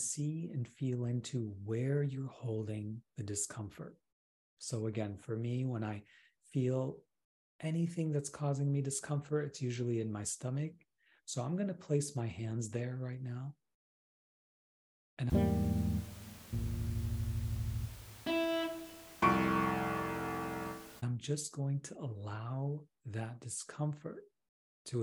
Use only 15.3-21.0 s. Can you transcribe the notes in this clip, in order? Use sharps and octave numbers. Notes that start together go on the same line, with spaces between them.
E2 G#2 G3 A#3
D#1 G#1 A#2
E4
F1 C2 C#6 D7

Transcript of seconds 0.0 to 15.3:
see and feel into where you're holding the discomfort. So, again, for me, when I feel anything that's causing me discomfort, it's usually in my stomach. So, I'm going to place my hands there right now. And